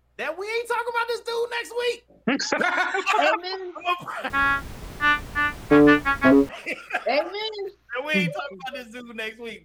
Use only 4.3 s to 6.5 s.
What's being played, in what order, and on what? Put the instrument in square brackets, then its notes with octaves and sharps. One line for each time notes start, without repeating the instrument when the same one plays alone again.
[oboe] C#4
D4
D4
[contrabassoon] D3 [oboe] C#4
[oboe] D4
C#4
[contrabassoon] C3 [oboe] C#4
[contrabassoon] C#3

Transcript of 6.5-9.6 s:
Amen. That we ain't talking about this dude next week.